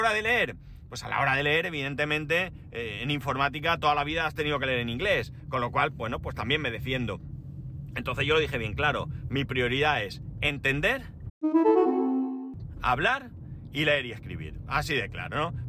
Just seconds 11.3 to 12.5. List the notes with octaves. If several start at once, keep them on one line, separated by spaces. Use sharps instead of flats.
D#4
E4
A4
F#4
C4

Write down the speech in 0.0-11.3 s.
hora de leer, pues a la hora de leer, evidentemente, eh, en informática toda la vida has tenido que leer en inglés, con lo cual, bueno, pues también me defiendo. Entonces yo lo dije bien claro, mi prioridad es entender,